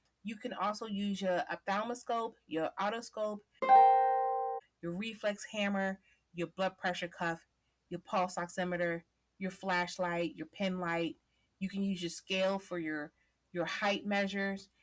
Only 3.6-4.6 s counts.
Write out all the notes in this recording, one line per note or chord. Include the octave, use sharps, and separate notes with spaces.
C5
G5
A#4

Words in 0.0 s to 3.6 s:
You can also use your ophthalmoscope, your otoscope,